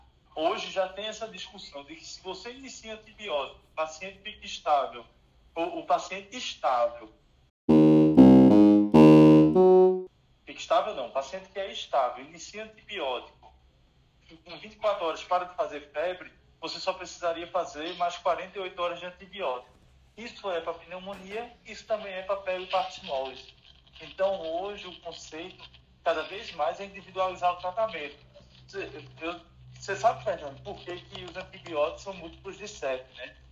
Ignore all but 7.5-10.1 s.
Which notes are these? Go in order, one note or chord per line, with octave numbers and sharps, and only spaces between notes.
D#2
C2
G#2
D#2
F#3